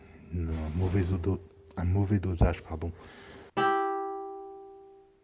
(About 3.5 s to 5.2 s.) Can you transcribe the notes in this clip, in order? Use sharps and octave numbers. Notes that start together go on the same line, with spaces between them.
E4 G4